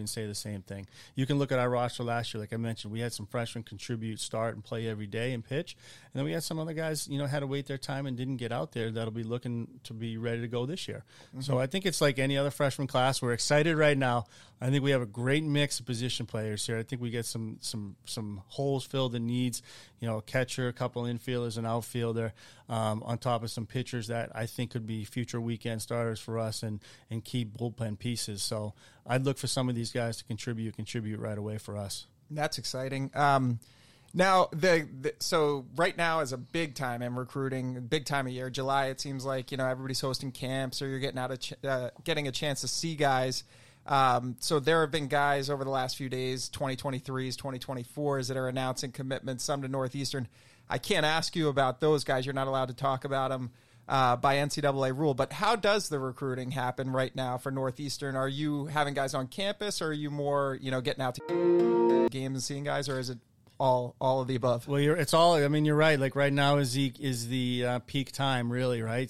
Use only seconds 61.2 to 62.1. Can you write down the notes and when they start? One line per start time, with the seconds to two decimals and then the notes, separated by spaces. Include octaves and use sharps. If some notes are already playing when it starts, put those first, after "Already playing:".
Already playing: D#4 A#4
61.29 F3
61.59 A#3
61.89 C3